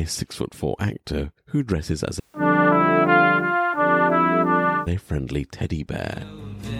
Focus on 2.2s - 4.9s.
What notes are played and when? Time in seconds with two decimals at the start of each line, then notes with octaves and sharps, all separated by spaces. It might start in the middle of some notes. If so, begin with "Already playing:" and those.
2.37 F2 D3 G3 D4
2.71 E4
3.06 F4
3.41 F4
3.75 F2 D3 G3 D4
4.09 E4
4.44 D4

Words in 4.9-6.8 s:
a friendly teddy bear.